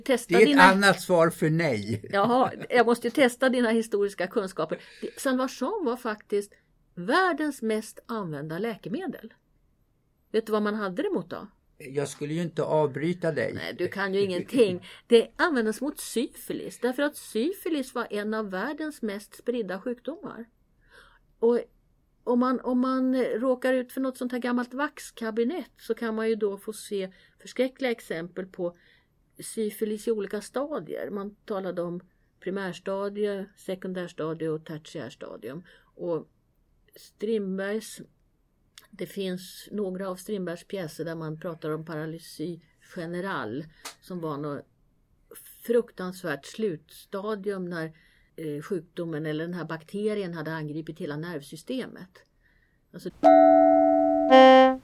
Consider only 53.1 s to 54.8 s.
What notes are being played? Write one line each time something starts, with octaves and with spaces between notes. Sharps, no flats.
D4 E5 F#5
C4